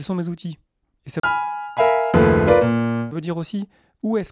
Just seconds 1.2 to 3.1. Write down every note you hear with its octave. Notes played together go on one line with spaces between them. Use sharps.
G#5 B5 F6
A#4 E5 F5 G#5 B5
F#1 D#2 F3 A3 B4
F4 A#4 B4 D5
A#2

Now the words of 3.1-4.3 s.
veut dire aussi où est-ce